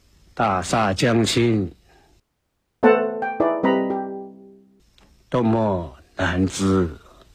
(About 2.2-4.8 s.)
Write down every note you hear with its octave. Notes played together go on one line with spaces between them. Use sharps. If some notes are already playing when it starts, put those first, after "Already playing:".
A3 B3 A4 C5 F#5 A5
G5
D#4 E4 G#4 B4 D5
G3 C4 B4 D#5 A#5 B5
G4